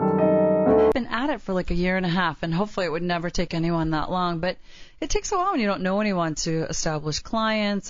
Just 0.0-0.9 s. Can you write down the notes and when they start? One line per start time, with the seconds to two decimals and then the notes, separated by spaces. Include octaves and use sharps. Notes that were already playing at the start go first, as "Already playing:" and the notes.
Already playing: F#2 D#3 G3 A4 A5
0.18 D#4 D#5
0.66 D2 D3 A3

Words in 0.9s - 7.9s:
been at it for like a year and a half and hopefully it would never take anyone that long. But it takes a while when you don't know anyone to establish clients